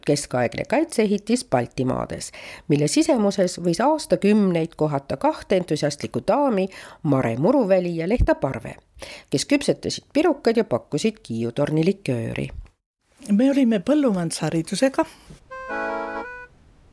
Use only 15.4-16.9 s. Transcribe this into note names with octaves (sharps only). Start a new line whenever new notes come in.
C5
A3 C#4 E4 B4
A#4
B4
A#4
B4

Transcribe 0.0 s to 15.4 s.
keskaegne kaitseehitis Baltimaades, mille sisemuses võis aastakümneid kohata kahte entusiastlikku daami, Mare Muruväli ja Lehta Parve, kes küpsetasid pirukaid ja pakkusid Kiiu torni likööri me olime põllumajandusharidusega